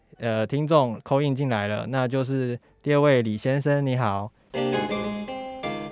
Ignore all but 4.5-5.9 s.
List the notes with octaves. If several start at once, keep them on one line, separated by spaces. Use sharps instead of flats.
C3 A#3 D4 G4
D2 G#2 G#4 C5 F#5 G#5
A1 G#3 C5 D6
G#3
C4
C#2 D#3 F5 D6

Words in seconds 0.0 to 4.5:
呃听众扣印进来了，那就是第二位李先生，你好。